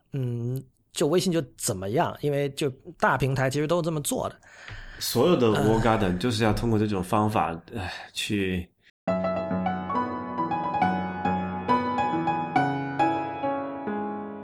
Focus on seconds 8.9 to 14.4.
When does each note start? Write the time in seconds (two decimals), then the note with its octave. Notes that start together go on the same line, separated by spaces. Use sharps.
9.08 F#2 E5
9.24 E5
9.36 E5
9.51 F#2
9.66 F#5
9.89 C#6
9.94 B3 B5
10.38 E3 B5
10.51 G#5
10.64 B5
10.74 G#5
10.82 F#2 F#5
11.25 F#2 G#5
11.68 B3 B5
11.98 G#5
12.13 E3
12.27 G#5
12.56 C#3 F#5
12.99 E4 G#5
13.43 C#4
13.87 G#3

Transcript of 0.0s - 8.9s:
嗯。就微信就怎么样？因为就大平台其实都是这么做的。所有的 Wall Garden 就是要通过这种方法，呃，去